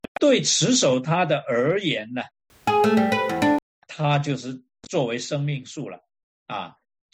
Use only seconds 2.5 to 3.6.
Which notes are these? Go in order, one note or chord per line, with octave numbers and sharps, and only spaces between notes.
G#4
A3
G3
B4
E2
D4